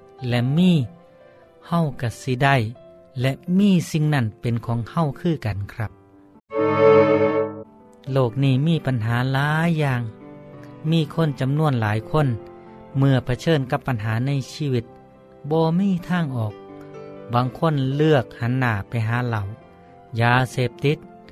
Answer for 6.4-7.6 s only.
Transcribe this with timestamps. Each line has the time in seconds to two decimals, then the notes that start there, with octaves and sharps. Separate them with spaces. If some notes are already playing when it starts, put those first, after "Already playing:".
6.53 G#2 D3 D#4 A4 C#5